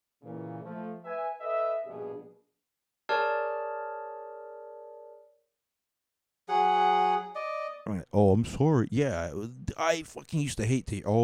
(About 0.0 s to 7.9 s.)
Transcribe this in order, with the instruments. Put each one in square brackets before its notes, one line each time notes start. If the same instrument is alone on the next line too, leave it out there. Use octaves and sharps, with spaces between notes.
[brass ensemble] A#2 C#3 E3
F3 A3
B4 E5 G#5
A4 B4 D#5 E5
A#1 G2 B2 D4 G#4
[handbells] G#4 A#4 C#5 D5 A5 F6
[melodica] F#3 G#4 F#5
D5 D#5